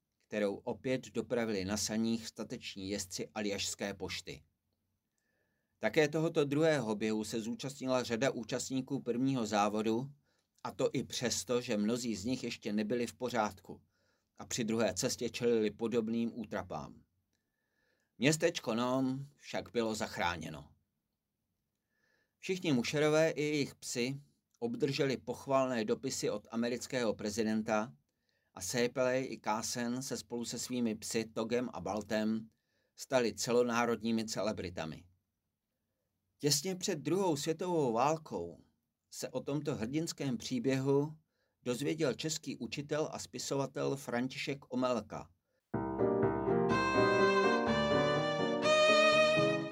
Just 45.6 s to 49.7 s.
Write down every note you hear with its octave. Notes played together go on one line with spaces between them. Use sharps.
C2
B2 G3 A#3 D4
C2
C3 F3 A#3
C2 C5
B2 G3 B3 D#4
G3
A#3 D4 F#4
D2 D5
D3 F#3 B3
D#3
F#3 A#3 D4
F#3 D#5
A3 D4
D#2
C#3 E3 G#3